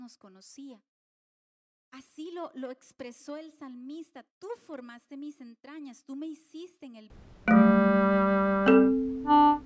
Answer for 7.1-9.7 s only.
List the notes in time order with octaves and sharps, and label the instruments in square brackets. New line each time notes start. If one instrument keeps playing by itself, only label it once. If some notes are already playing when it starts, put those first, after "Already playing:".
[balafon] F#3 A3 [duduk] G3
[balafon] C4 A4
[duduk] D4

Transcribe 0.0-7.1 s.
nos conocía. Así lo, lo expresó el salmista, tú formaste mis entrañas, tú me hiciste en el